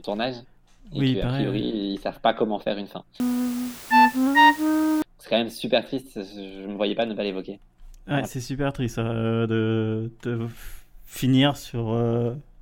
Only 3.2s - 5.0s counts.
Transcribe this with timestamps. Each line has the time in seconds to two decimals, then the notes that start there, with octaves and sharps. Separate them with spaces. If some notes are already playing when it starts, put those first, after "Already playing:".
Already playing: B3
3.91 B3 A5
4.14 C4
4.27 C#4
4.35 D4 A#5
4.57 D#4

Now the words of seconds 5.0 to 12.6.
C'est quand même super triste, je ne voyais pas ne pas l'évoquer. Ouais, c'est super triste euh, de, de finir sur euh,